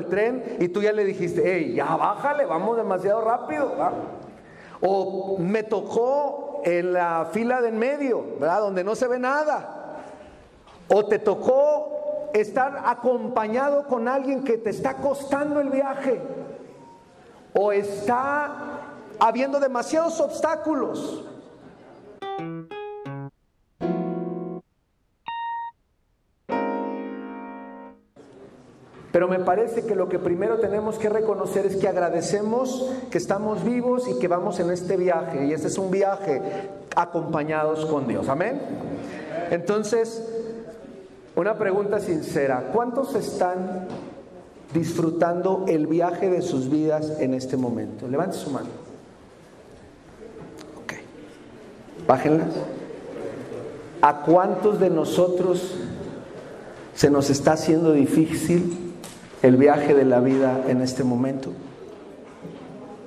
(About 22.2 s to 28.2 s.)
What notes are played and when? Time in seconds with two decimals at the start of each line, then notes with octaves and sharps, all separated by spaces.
22.22 G4
22.38 E3
22.71 G#4
23.06 C#3
23.81 F3 F#3 A3 B3 E4 F4
25.28 A#5
26.49 G#3 C4 C#4 D#4 F4 A#4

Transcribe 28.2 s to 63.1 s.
Pero me parece que lo que primero tenemos que reconocer es que agradecemos que estamos vivos y que vamos en este viaje. Y este es un viaje acompañados con Dios. Amén. Entonces, una pregunta sincera. ¿Cuántos están disfrutando el viaje de sus vidas en este momento? Levante su mano. Ok. Bájenlas. ¿A cuántos de nosotros se nos está haciendo difícil el viaje de la vida en este momento.